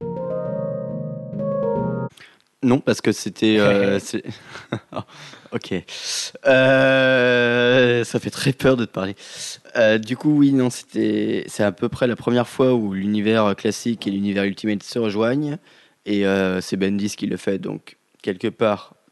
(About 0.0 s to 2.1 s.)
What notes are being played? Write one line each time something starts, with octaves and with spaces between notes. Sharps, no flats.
C#3 F3 A#3 A#4
C5
D#5
C3 D#3 G#3 C#5
C3 D#3 A#3
D#3 G#3
C#5
C5
A#4
C3 F3 A#3 G#4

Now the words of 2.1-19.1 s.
Non, parce que c'était. ok. Ça fait très peur de te parler. Du coup, oui, non, c'était. C'est à peu près la première fois où l'univers classique et l'univers Ultimate se rejoignent. Et c'est Bendis qui le fait. Donc, quelque part,